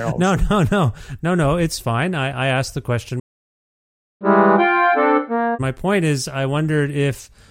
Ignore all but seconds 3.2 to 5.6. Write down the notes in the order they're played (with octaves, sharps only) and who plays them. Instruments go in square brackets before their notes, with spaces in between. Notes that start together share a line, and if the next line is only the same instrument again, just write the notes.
[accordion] E3 G3 G#3
F4 G5
C4 D4 A4
A#3